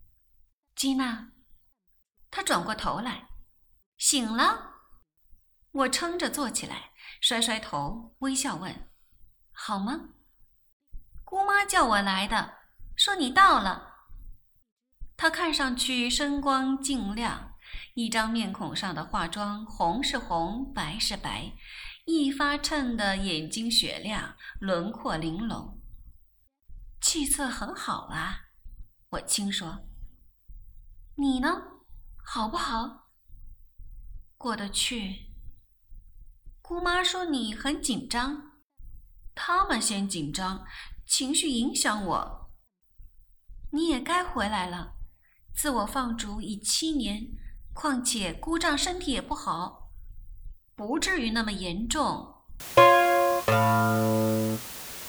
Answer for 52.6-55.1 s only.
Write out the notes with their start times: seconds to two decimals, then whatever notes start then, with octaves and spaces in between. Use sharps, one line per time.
52.77 F4 C#5
53.48 A2 F5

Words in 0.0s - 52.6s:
：“吉娜。”她转过头来，醒了。我撑着坐起来，甩甩头，微笑问：“好吗？”姑妈叫我来的，说你到了。她看上去身光净亮，一张面孔上的化妆红是红，白是白。一发衬得眼睛雪亮，轮廓玲珑，气色很好啊。我轻说：“你呢，好不好？过得去。”姑妈说：“你很紧张，他们先紧张，情绪影响我。你也该回来了，自我放逐已七年，况且姑丈身体也不好，不至于那么严重。